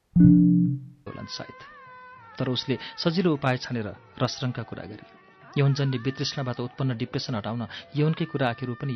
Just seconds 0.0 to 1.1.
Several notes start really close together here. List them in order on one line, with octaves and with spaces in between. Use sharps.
F3 D4 C3